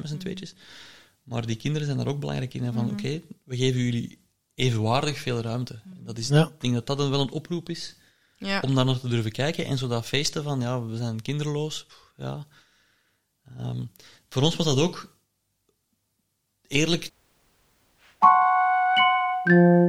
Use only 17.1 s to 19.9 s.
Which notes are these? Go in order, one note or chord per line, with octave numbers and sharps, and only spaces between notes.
F#5 A5 C6 C#6
C6 C#7 F#7
F3 G6 A6